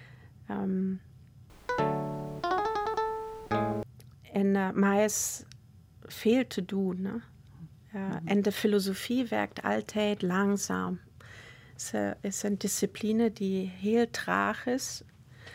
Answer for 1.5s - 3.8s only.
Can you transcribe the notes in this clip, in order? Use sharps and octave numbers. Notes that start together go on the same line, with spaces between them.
B4
D3 F#3 A3 A4
F4
F#4
G#4
A4
G#4
A4
A4
A2 G#3 G#4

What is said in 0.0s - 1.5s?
Um,